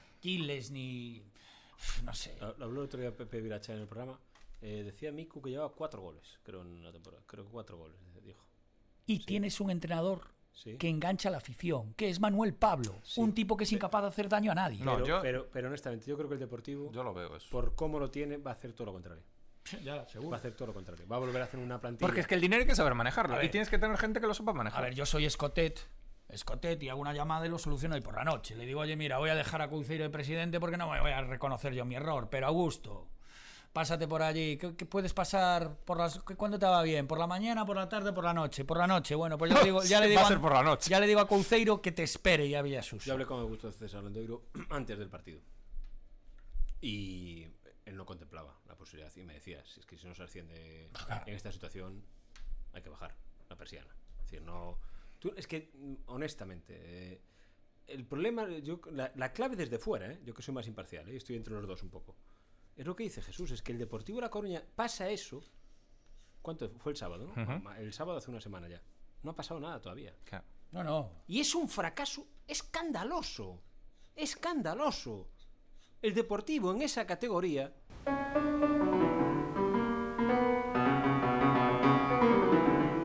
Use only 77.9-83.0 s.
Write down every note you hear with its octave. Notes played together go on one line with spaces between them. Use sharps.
C#4
D4
D4
F#3
F#3
E3
D3
G3
A#3
A#3
B3
B2
C#3
C#3
B2
C#3
B2
B2
C#3
B3
A#3
G3
F#3
E3
D3
E3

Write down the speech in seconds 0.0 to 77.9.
Kiles, ni. No sé. Lo habló otro día Pepe Viracha en el programa. Eh, decía Miku que llevaba cuatro goles, creo, en la temporada. Creo que cuatro goles, dijo. Y tienes un entrenador Sí. que engancha a la afición, que es Manuel Pablo, un tipo que es incapaz de hacer daño a nadie. No, pero, yo- pero, pero honestamente, yo creo que el Deportivo, Yo lo veo eso. por cómo lo tiene, va a hacer todo lo contrario. Ya, Va a seguro. hacer todo lo contrario. Va a volver a hacer una plantilla. Porque es que el dinero hay que saber manejarlo. A Y ver. tienes que tener gente que lo sepa manejar. A ver, yo soy Escotet. Escotet y hago una llamada y lo soluciono hoy por la noche. Le digo, oye, mira, voy a dejar a Couceiro de presidente porque no me voy a reconocer yo mi error. Pero Augusto, pásate por allí. ¿Qué, qué puedes pasar por las cuándo te va bien? ¿Por la mañana, por la tarde, por la noche? Por la noche. Bueno, pues ya le digo, ya le Va digo a ser por la noche. Ya le digo a Couceiro que te espere y a Villasus. Yo hablé con Augusto César Lendoiro antes del partido. Y él no contemplaba la posibilidad y me decía, si es que si no se asciende en esta situación, hay que bajar la persiana. Es decir, no... tú- es que, mm, honestamente, eh, el problema, yo, la, la clave desde fuera, ¿eh? yo que soy más imparcial, ¿eh? estoy entre los dos un poco, es lo que dice Jesús, es que el Deportivo de La Coruña pasa eso. ¿Cuánto fue el sábado? ¿no? El sábado hace una semana ya. No ha pasado nada todavía. Claro. No, no. Y es un fracaso escandaloso. Escandaloso. El Deportivo en esa categoría